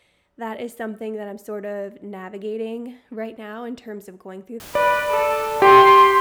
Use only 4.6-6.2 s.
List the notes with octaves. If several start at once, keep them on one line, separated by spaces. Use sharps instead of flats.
B4 D5
A4
G4 C6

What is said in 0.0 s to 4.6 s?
that is something that I'm sort of navigating right now in terms of going through